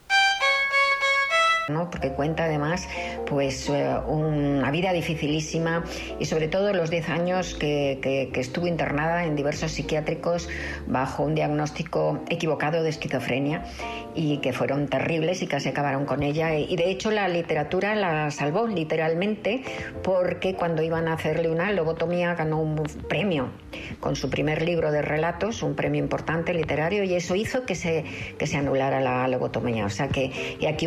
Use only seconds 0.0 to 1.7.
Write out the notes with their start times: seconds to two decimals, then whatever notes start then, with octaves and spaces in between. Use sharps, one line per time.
0.10 G5
0.41 C#5
0.71 C#5
1.01 C#5
1.31 E5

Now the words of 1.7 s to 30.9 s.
¿no? Porque cuenta además, pues, eh, una vida dificilísima y sobre todo los 10 años que, que- que estuvo internada en diversos psiquiátricos bajo un diagnóstico equivocado de esquizofrenia y que fueron terribles y casi acabaron con ella. Y de hecho la literatura la salvó literalmente porque cuando iban a hacerle una lobotomía ganó un premio con su primer libro de relatos, un premio importante literario, y eso hizo que se, que se anulara la lobotomía. O sea que, y aquí